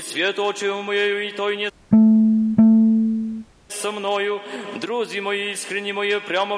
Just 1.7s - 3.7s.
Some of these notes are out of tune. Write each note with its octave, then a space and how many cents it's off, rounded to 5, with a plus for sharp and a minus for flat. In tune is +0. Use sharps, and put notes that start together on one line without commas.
A3 -5
A3 +15